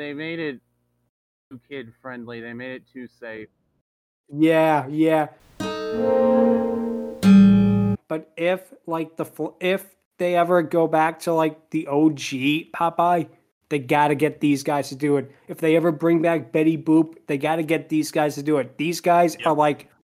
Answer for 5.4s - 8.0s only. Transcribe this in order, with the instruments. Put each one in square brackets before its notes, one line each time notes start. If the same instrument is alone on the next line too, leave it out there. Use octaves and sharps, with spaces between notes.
[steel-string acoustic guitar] D#4 A4
[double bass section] A#3 C4
[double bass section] A1 [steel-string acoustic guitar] G3 G#4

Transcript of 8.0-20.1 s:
But if like the if they ever go back to like the OG Popeye, they gotta get these guys to do it. If they ever bring back Betty Boop, they gotta get these guys to do it. These guys are like